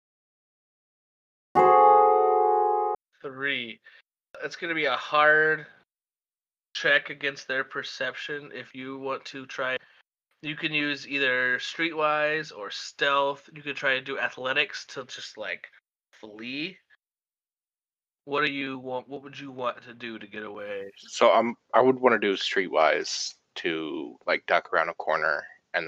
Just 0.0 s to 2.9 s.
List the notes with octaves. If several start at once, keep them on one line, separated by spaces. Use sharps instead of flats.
F#4 G#4 A4 C5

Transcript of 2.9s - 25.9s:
three. It's gonna be a hard check against their perception if you want to try. You can use either streetwise or stealth. You could try to do athletics to just like flee. What do you want? What would you want to do to get away? So I'm I would want to do streetwise to like duck around a corner and